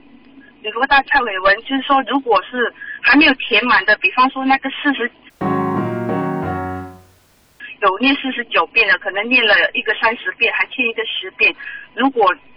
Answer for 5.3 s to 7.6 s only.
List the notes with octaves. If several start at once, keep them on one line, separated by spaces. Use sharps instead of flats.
G#2 D#3 F#3 C#4 F#4
A#2 F#3 A#3 D#4
D#3 F#3 A#3 C#4
F#2 F#3 C#4 F#4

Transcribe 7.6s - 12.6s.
有念四十九遍的，可能念了一个三十遍，还欠一个十遍，如果